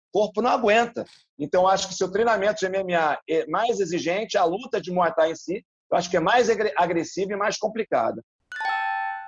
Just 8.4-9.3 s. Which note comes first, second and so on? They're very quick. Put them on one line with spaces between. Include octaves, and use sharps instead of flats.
F#6 A6 A5 G5 E6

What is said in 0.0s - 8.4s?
O corpo não aguenta. Então, acho que seu treinamento de MMA é mais exigente, a luta de Muay Thai em si, eu acho que é mais agressiva e mais complicada.